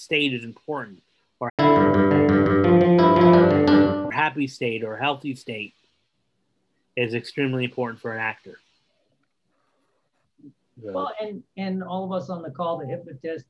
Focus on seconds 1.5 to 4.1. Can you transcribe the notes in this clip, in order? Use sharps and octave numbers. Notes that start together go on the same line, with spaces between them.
D3 E4
G2
G2
D3
G2
G2
F3
F3
G2 E4
F3 E4
G2 D4
D3
G2 D4